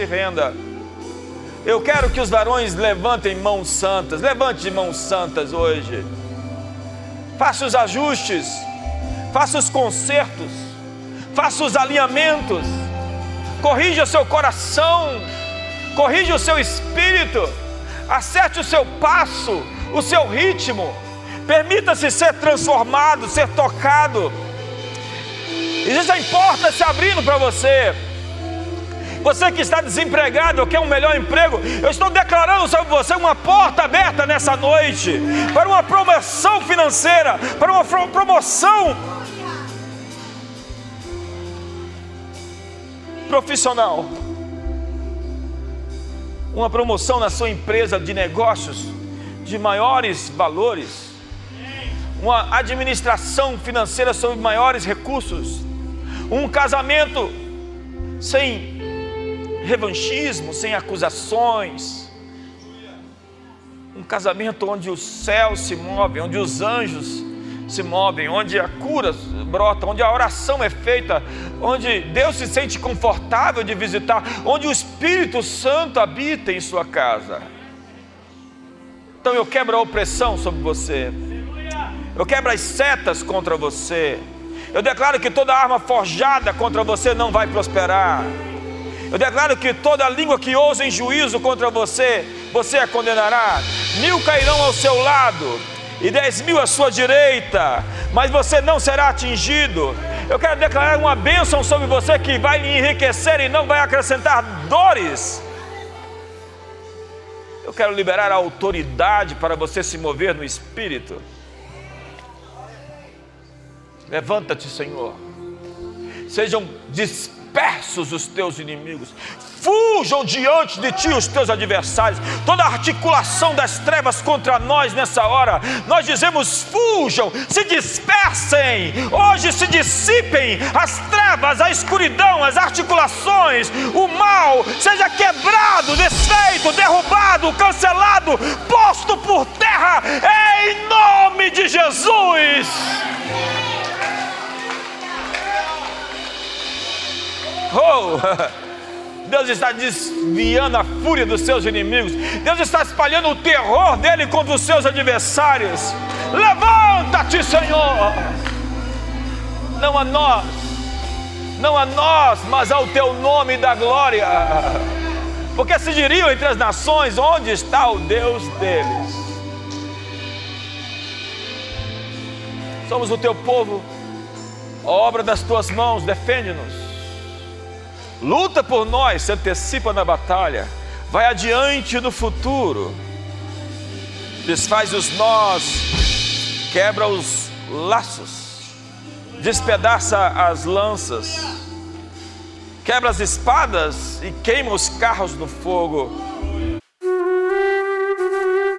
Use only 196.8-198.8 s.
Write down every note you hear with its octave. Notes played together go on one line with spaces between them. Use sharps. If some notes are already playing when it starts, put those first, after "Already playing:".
F#4
F4
F#4
G4
F#4
G4
F#4
G4